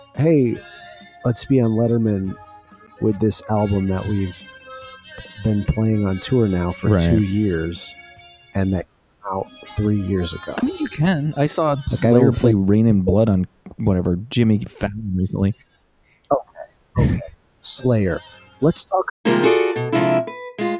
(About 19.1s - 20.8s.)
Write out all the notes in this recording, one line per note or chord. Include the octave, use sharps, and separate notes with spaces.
C3 D#3 F3 G3 G#3 A#3
F4 F#4 G#4 A4 D5
B2
C3 F3 G#3 D4 E4
B4
G#3 F4